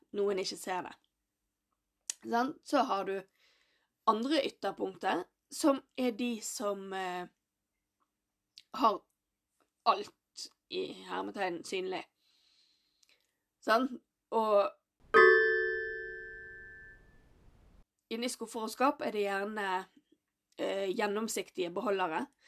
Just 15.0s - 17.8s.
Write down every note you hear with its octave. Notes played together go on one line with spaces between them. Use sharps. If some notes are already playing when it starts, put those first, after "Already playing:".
F#4 G4 A4 G6 A6